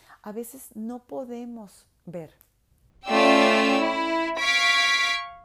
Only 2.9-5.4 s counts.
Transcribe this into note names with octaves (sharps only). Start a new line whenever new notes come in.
A3 C#4 F4 D5 G5 E6
E4
F5 C#6 G#6 B6 D7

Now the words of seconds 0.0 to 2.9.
a veces no podemos ver,